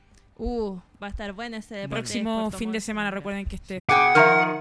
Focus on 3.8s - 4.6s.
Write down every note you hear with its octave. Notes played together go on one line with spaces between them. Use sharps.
B2 G#4 F#5 G5 D6
D#3 F3 D#4 A#4 E5 A#5 F6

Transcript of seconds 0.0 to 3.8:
Uh, va a estar bueno ese deporte. Próximo fin de semana, recuerden que este